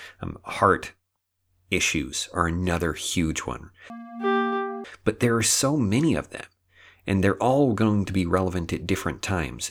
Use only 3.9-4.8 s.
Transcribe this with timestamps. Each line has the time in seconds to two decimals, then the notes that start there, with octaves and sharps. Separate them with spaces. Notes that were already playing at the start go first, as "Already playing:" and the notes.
Already playing: A#3
4.21 G4